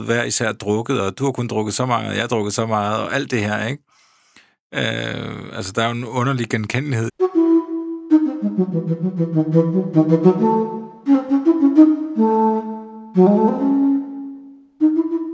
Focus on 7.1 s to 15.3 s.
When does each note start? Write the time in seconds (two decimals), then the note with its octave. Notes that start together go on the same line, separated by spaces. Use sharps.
7.20 F#4
7.35 E4
8.10 D#4
8.25 C4
8.41 G#3
8.56 F#3
8.71 E3
8.87 E3
9.01 F#3
9.17 E3
9.33 D#3
9.52 E3
9.72 F#3
9.93 D#3
10.09 E3
10.23 F#3
10.39 A3
11.07 C#4
11.15 C4
11.29 C#4
11.45 E4
11.60 C#4
11.76 D#4
12.16 A3
13.15 F#3
13.26 G#3
13.37 A3
13.48 C4
13.59 C#4
14.80 D#4
14.95 E4
15.10 E4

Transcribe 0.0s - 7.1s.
hver især drukket, og du har kun drukket så meget, og jeg har drukket så meget, og alt det her, ikke? Øh, altså, der er jo en underlig genkendelighed